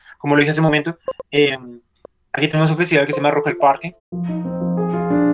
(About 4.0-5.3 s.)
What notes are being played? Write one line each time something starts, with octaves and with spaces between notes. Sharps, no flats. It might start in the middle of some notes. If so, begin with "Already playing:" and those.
F3
D#4
C4
F3
G#4
F4
D4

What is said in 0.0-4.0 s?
Como lo dije hace un momento, eh, aquí tenemos un festival que se llama Rock el Parque.